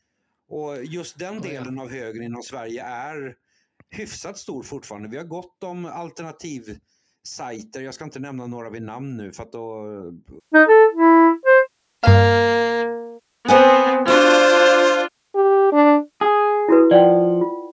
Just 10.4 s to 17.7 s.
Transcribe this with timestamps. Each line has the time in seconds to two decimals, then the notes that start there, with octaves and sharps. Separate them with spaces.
10.54 D#4
10.69 A4
10.93 E4
11.46 C5
12.04 G2 A#3 F5
13.48 B3 C4 C5 F#5 G#5
14.08 D4 F4 F#4 C5
15.35 G4
15.73 D4
16.21 G#4
16.69 E4 F#4 B4
16.91 F3 D5 F#5 G5
17.41 F4